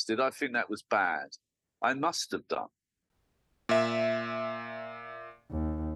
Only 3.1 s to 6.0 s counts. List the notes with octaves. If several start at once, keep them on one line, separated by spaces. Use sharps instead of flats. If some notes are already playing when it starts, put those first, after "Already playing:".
A#2 E5
D#2